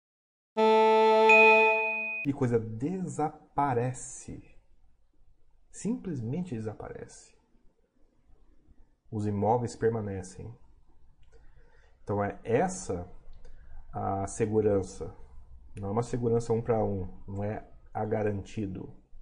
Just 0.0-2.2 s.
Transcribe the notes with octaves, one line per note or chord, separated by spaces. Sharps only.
A3
D#7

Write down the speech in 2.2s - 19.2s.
de coisa desaparece, simplesmente desaparece, os imóveis permanecem. Então é essa a segurança. Não é uma segurança um para um, não é a garantido,